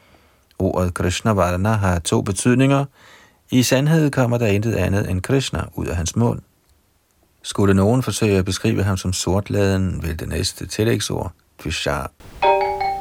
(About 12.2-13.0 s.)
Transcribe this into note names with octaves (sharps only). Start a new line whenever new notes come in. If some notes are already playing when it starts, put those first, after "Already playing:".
G4 D5 G5 A#5
G#5
G5